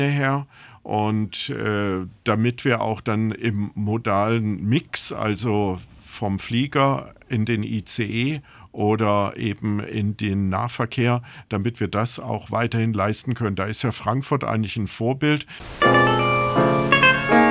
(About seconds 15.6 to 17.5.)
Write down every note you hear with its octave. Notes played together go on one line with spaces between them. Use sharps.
B2 G#3 C4 F4 A#4 D5
D5
A4
D5
C#3 F3 A3
C#5
C5
C#5
A#3 D#4 G#4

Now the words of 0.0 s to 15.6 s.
her. Und äh, damit wir auch dann im modalen Mix, also vom Flieger in den ICE oder eben in den Nahverkehr, damit wir das auch weiterhin leisten können. Da ist ja Frankfurt eigentlich ein Vorbild,